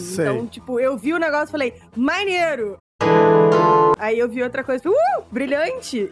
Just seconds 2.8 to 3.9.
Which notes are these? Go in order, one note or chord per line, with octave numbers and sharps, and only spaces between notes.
D3 E3 G#3 D4 G#4 B4
F4 A4 B4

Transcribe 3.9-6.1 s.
Aí eu vi outra coisa, falei, uh, brilhante!